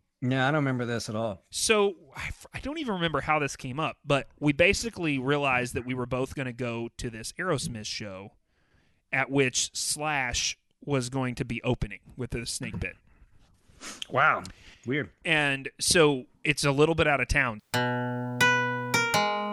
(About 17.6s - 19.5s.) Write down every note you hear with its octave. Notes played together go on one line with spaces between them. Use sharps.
B2
B4
A#4
G#3